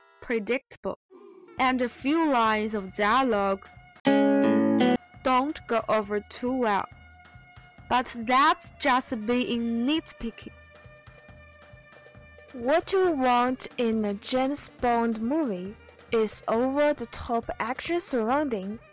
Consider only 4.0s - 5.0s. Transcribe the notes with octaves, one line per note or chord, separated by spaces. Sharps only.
G#3 C#4
A2
F#3 B3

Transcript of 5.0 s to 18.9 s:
don't go over too well. But that's just being nitpicky. What you want in a James Bond movie is over the top action surrounding